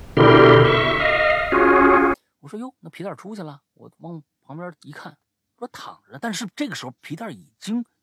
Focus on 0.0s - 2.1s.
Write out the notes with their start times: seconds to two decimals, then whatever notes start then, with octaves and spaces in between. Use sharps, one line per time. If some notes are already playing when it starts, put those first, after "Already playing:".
0.17 B2 D3 E4 G4 A#4 C6
0.65 E5 C#6
1.00 D#5 F5
1.52 C#4 F4 F#4 G#4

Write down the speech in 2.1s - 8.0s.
我说哟，那皮蛋出去了，我往旁边一看，说躺着，但是这个时候皮蛋已经